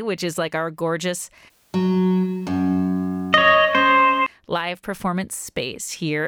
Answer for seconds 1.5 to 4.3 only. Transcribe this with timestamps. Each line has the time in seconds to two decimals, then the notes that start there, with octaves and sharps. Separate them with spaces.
1.74 F#3
2.47 F#2
3.34 C#5 D#5
3.75 C#4 C5